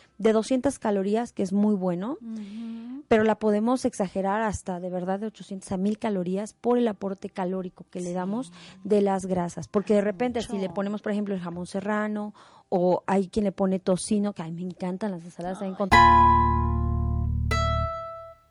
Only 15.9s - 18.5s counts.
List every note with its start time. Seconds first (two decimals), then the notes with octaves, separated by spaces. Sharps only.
15.92 D1 A#3 F4 G#5 B5
17.51 E5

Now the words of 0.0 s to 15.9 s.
de 200 calorías, que es muy bueno, pero la podemos exagerar hasta de verdad de 800 a 1000 calorías por el aporte calórico que le damos de las grasas. Porque de repente, si le ponemos, por ejemplo, el jamón serrano o hay quien le pone tocino, que a mí me encantan las ensaladas también con